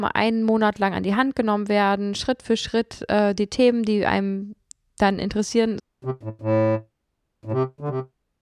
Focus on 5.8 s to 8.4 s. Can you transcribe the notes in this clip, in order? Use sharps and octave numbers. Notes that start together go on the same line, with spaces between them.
C3
A2
A2
A2
C3
D3
C3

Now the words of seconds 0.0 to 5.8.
einen Monat lang an die Hand genommen werden, Schritt für Schritt äh, die Themen, die einem dann interessieren